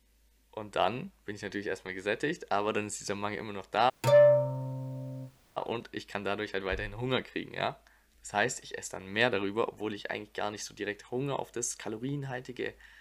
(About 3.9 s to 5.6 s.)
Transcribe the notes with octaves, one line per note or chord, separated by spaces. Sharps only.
C3 D5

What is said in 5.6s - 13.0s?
und ich kann dadurch halt weiterhin Hunger kriegen, ja. Das heißt, ich esse dann mehr darüber, obwohl ich eigentlich gar nicht so direkt Hunger auf das kalorienhaltige